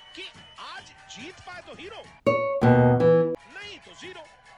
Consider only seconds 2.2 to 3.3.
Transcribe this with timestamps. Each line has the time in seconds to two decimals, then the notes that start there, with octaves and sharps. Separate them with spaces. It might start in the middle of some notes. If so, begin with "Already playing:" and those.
2.26 C#5
2.61 D#2 B2
3.00 E3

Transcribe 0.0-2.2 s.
कि आज जीत पाए तो हीरो